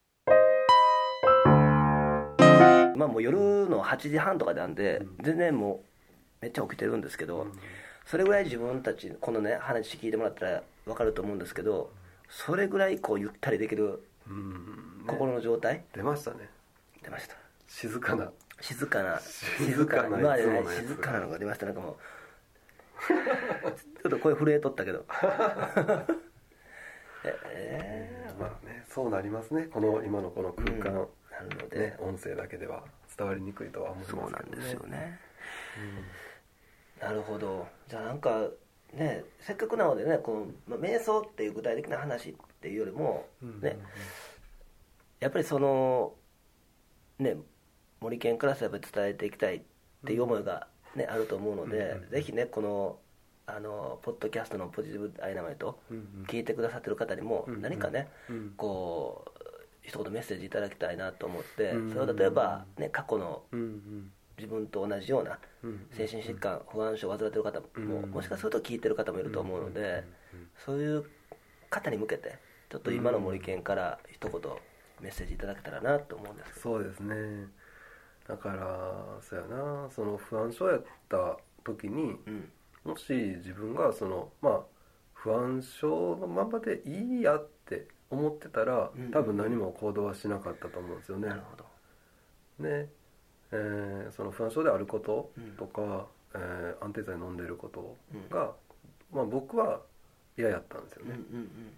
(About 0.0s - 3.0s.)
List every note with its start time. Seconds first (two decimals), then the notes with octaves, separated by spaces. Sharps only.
0.27 C5 D#5
0.69 B5
1.23 C5 E6
1.45 D2
2.39 D3 F3 C4 D#5
2.59 F4 F#5